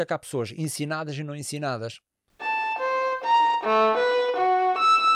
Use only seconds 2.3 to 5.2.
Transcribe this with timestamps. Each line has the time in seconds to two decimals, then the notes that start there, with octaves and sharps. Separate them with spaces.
2.41 A5
2.79 C5
3.25 A#5
3.64 A3
3.98 B4
4.37 F#4
4.78 E6